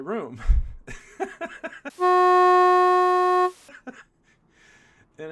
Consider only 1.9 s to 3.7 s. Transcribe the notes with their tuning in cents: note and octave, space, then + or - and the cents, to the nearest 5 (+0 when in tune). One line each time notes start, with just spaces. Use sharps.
F#4 -30